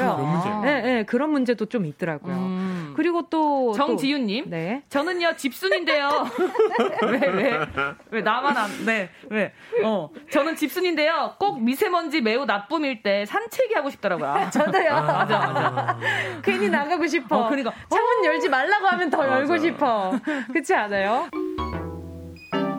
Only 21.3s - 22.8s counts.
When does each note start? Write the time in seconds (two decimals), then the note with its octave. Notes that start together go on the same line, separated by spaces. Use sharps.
21.33 D#4 F#4
21.58 D#2 B5 C#6 C#7
21.73 F2 E3
22.36 D#7
22.53 E3 G3 C4 C#4 G4 D5